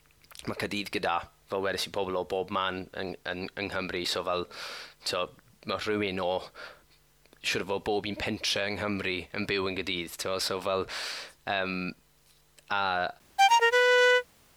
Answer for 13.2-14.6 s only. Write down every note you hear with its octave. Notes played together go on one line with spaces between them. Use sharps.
G5
A#5
A#4
B4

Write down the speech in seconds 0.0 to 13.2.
mae cydydd gyda, fel wedys i pobl o bob man yng, yng, yng Nghymru, so fel tymo, mae rhywun o siwr o bob un pentre yng Nghymru yn byw yn gydydd. to, so fel, um, a,